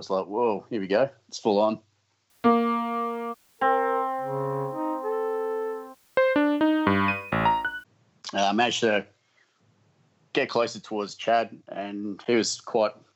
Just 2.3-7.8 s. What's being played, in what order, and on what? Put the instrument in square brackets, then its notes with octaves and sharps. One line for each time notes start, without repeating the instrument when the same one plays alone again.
[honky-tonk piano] A#3
[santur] C4 [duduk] A#4
[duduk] C#3
D#4
A4
[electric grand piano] C5
D4
D#4
G2
D#7
A1
A#5
F#6